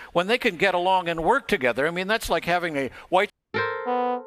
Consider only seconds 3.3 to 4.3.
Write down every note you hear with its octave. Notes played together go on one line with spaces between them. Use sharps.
A4 A#4 C5
B3